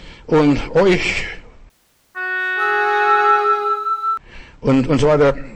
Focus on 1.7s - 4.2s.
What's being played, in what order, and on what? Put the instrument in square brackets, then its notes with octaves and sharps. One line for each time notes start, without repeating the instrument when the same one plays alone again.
[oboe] F#4
[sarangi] G#4 [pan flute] E6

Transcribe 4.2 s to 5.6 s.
und, und so weiter,